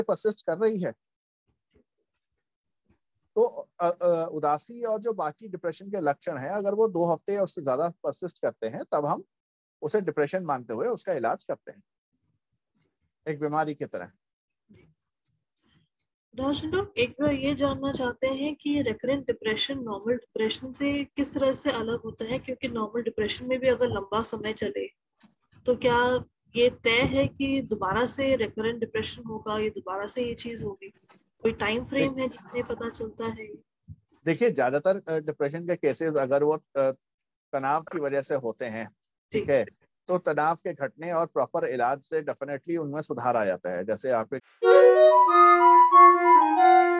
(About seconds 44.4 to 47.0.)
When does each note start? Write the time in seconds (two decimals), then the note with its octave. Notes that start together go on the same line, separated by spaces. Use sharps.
44.62 F#4 A#4
44.72 C#5
44.78 B4
44.95 D#5
45.10 B5
45.27 F4 D#6
45.59 B5
45.91 F4 C#6
46.13 F4
46.24 B5
46.34 D#4
46.40 G#5
46.56 F4 F#5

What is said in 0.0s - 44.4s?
परसिस्ट कर रही है। तो उदासी और जो बाकी डिप्रेशन के लक्षण है, अगर वो दो हफ़्ते या उससे ज़्यादा परसिस्ट करते हैं, तब हम उसे डिप्रेशन मानते हुए उसका इलाज करते हैं। एक बीमारी की तरह। एक ये जानना चाहते हैं कि रेकरेंट डिप्रेशन नॉर्मल डिप्रेशन से किस तरह से अलग होता है? क्योंकि नॉर्मल डिप्रेशन में भी अगर लंबा समय चले तो क्या ये तय है कि दोबारा से रेकरेंट डिप्रेशन होगा या दोबारा से ये चीज़ होगी? कोई टाइम फ्रेम है जिसमें पता चलता है? देखिए ज़्यादातर डिप्रेशन के केसेस अगर वो तनाव की वजह से होते हैं ठीक है तो तनाव के घटने और प्रॉपर इलाज से डेफिनेटली उनमें सुधार आ जाता है। जैसे आपके